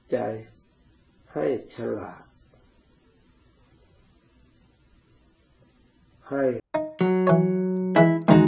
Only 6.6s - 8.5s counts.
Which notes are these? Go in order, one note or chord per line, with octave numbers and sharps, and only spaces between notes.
D#4
F#3
E3 C#5
E3 G#3 E4 E5
E2 G#2 D#3 G#3 D#4 F#4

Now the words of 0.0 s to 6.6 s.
ใจให้ฉลาดให้